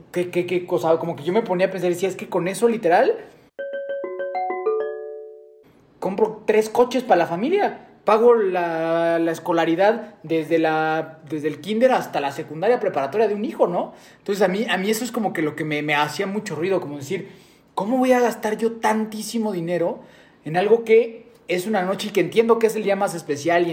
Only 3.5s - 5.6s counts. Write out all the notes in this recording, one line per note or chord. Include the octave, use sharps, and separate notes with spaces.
C#5
C#5
C#5
F#4
C#5
F#5
F#4
A4
D5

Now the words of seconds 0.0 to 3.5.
¿qué, qué, qué cosa? Como que yo me ponía a pensar, decía, es que con eso literal